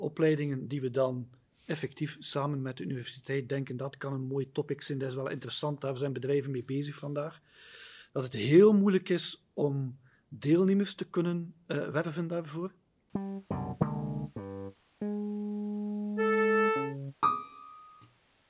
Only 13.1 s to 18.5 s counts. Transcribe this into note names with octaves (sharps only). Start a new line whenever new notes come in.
G3
C2 F#2 B2 D3
C2 D3 G#3 A#3
G2
G#3
A4
C#3
D6 D#6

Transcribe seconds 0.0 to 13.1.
opleidingen die we dan effectief samen met de universiteit denken, dat kan een mooi topic zijn, dat is wel interessant, daar zijn bedrijven mee bezig vandaag, dat het heel moeilijk is om deelnemers te kunnen uh, werven daarvoor.